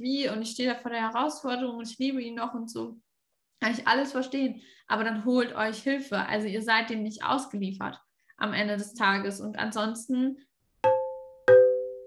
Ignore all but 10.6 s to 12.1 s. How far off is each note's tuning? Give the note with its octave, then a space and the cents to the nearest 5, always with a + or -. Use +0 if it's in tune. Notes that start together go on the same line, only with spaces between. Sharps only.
C5 +0 A5 -10
G4 -5 B4 +45